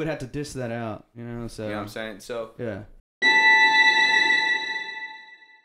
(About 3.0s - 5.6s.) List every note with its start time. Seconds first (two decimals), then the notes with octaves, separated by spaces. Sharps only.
3.22 A5 B6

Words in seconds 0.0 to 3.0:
would have to diss that out, you know? So, You know what I'm saying? So yeah.